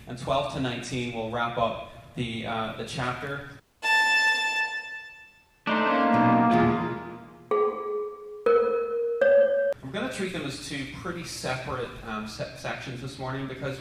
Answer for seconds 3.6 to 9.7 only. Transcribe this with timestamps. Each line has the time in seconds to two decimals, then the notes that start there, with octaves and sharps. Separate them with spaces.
3.83 A5
5.67 A3 D4 D#4 C5
5.86 A#3 C#4
6.14 B1 B2
6.51 E2 B2 G#3 F4
7.51 G#4
8.46 A#4
9.21 C#5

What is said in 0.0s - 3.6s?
And 12 to 19 will wrap up the, uh, the chapter.